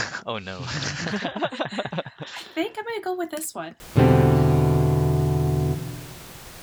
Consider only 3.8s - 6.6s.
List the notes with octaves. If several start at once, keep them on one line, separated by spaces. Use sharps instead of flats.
E2 B2 D3 G3 C4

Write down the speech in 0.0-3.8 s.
oh no. I think I'm going to go with this one.